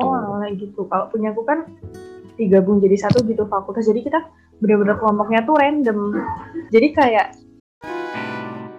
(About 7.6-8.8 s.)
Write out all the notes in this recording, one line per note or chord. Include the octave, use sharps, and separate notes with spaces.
D#4 F4 F#4 B4 G#5
A2 C3 G3 D4